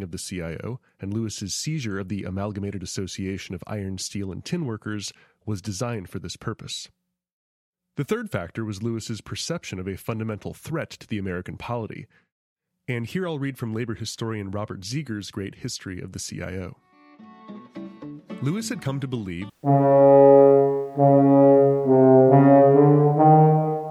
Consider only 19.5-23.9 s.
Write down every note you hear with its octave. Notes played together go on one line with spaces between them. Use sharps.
C#3
C#3
C3
C#3
D3
D#3